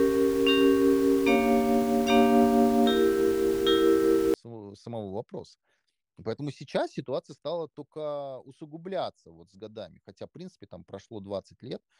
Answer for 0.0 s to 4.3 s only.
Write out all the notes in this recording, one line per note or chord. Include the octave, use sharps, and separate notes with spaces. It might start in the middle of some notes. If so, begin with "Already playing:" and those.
Already playing: C#4 G4 A#4
C#4 G4 A#4
A#3 D4 G4 C#5 F5
A#3 D4 G4 C#5 F5
E4 G4 A#4
E4 G4 A#4